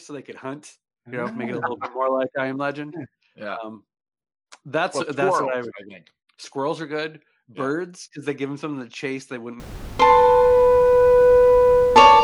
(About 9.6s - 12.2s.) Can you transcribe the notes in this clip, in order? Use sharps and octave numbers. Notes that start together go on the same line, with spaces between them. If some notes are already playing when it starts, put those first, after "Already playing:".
B4 A5 C6
C#5 D5 A5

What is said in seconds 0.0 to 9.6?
so they could hunt. You know, make it a little bit more like I Am Legend. Yeah. Um, that's Well, that's what I would. I think. Squirrels are good. Yeah. Birds because they give them something to chase they wouldn't